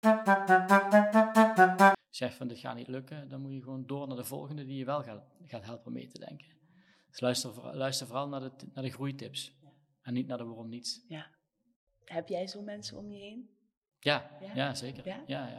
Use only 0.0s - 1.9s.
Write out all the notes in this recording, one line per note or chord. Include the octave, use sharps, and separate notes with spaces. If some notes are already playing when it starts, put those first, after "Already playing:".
A3
G3
F#3
G3
G#3
A3
A3
F#3
G3